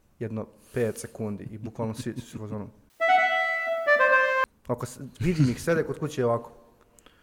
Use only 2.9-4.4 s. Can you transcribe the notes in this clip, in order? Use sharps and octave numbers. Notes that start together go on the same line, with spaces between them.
E5
F#5
E5
D5
C5
C5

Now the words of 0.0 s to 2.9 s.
Jedno 5 sekundi i bukvalno svi su ono,